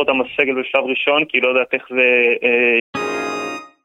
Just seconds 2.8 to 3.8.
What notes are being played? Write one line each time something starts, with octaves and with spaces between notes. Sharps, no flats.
A#1 F#2 C#4 D#4 F4 G#4 D#6